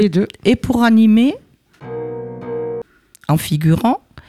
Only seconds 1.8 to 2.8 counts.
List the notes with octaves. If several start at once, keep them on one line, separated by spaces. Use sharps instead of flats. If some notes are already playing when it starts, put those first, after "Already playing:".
B1 B2 F#3 A#3
B1 B2 F#3 A#3